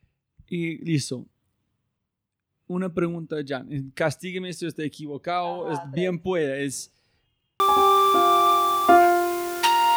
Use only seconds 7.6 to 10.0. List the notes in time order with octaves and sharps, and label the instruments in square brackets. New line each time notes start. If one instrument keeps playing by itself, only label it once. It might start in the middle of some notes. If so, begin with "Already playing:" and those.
Already playing: [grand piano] G4 G5 [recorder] D6
[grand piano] G#5
G4 G5
F4 F5
F4 F5
[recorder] A#5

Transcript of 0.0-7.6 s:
Y listo. Una pregunta, Jan. Castígueme si estoy equivocado. Ajá, es, bien pueda. Es